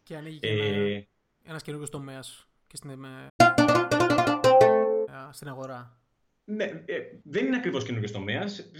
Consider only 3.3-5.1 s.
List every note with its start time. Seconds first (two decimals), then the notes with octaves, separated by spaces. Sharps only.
3.40 F4
3.58 D4
3.68 D4
3.75 F4
3.92 D4
4.00 F4
4.10 D4
4.18 F4
4.27 D4
4.44 C4
4.61 A3